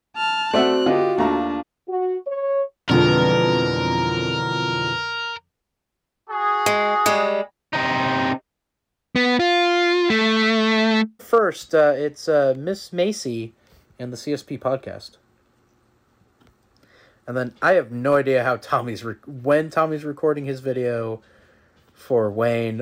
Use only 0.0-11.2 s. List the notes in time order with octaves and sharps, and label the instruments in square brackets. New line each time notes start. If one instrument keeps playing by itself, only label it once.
[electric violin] A5 F6
[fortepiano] A3 E5 F#5 [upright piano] C4 D5 [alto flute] F#4 [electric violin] F#6
[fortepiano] D3 B3 [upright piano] F4 D#5 [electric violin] G4
[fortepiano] D#2 A3 A#5 [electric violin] D4
[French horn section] F#4
C#5
[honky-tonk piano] F2 D3 F3 [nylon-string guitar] B2 E3 G#3 [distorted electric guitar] A#4
[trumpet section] F#4 G#4
[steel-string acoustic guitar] G#3
G3 G#3
[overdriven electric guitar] C3 D#4
[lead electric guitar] B3
F4
A3